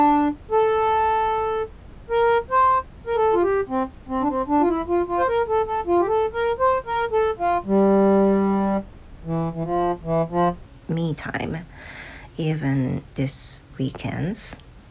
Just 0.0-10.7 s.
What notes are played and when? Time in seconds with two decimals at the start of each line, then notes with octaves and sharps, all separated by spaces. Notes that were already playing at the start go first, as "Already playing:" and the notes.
Already playing: D4
0.51 A4
2.10 A#4
2.50 C5
3.07 A#4
3.16 A4
3.33 F4
3.42 G4
3.69 C4
4.08 C4
4.22 D4
4.28 C4
4.48 D4
4.61 F4
4.68 E4
4.88 F4
5.08 F4
5.18 C5
5.28 A#4
5.48 A4
5.67 A4
5.87 F4
6.00 G4
6.07 A4
6.34 A#4
6.59 C5
6.86 A#4
7.12 A4
7.39 F4
7.66 G3
9.25 E3
9.53 E3
9.64 F3
10.03 E3
10.30 F3